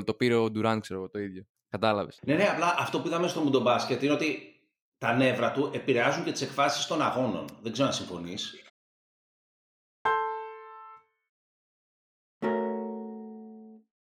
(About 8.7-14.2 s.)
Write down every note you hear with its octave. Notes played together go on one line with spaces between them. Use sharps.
A4 C6 G6
A3 C#4 F#4 A#4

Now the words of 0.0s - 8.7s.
Το πήρε ο Ντουράντ, ξέρω εγώ το ίδιο. Κατάλαβες. Ναι, ναι, απλά αυτό που είδαμε στο Μουντομπάσκετ είναι ότι τα νεύρα του επηρεάζουν και τις εκφάσεις των αγώνων. Δεν ξέρω αν συμφωνείς.